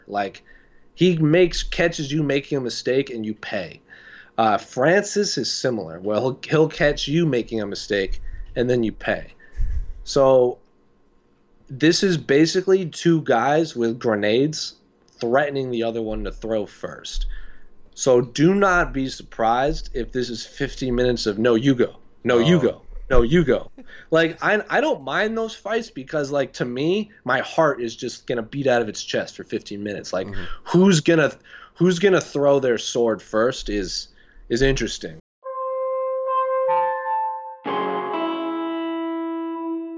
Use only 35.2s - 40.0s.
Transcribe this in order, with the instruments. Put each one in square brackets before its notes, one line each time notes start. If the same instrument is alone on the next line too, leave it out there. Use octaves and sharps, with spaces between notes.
[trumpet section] C5
C5
A5
[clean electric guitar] C#3 F#3 G#4 C#5 E5 C6
E4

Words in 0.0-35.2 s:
Like he makes catches you making a mistake and you pay. Uh, Francis is similar. Well, he'll, he'll catch you making a mistake and then you pay. So this is basically two guys with grenades threatening the other one to throw first. So do not be surprised if this is 15 minutes of no, you go, no, you Oh. go, no, you go. Like I, I don't mind those fights because like to me, my heart is just gonna beat out of its chest for 15 minutes. Like mm-hmm. who's gonna who's gonna throw their sword first is is interesting.